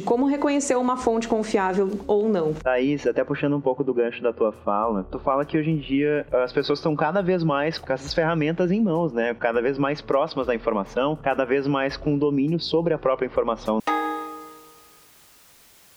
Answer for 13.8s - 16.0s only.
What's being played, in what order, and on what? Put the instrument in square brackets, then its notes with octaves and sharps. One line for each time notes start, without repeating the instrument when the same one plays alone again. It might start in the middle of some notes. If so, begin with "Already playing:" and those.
[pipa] D#3 G#4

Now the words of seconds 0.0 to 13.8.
como reconhecer uma fonte confiável ou não. Thaís, até puxando um pouco do gancho da tua fala, tu fala que hoje em dia as pessoas estão cada vez mais com essas ferramentas em mãos, né? Cada vez mais próximas da informação, cada vez mais com domínio sobre a própria informação,